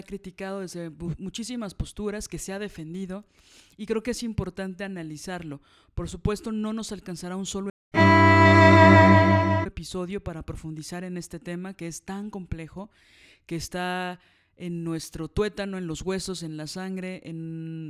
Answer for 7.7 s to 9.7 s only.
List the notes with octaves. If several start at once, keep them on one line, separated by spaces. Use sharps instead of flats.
G2 E4